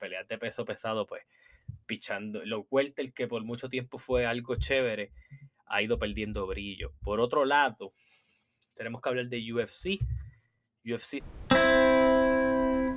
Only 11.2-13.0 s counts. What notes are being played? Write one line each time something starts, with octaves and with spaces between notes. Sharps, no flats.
C4 E4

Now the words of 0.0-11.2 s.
peleas de peso pesado, pues pichando. Lo el que por mucho tiempo fue algo chévere, ha ido perdiendo brillo. Por otro lado, tenemos que hablar de UFC. UFC